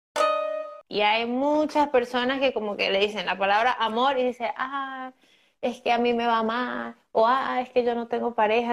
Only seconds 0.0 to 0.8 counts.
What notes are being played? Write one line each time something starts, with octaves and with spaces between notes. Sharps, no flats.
D4 D5 D#5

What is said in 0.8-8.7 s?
Y hay muchas personas que como que le dicen la palabra amor y dicen, ah, es que a mí me va mal, o ah, es que yo no tengo pareja.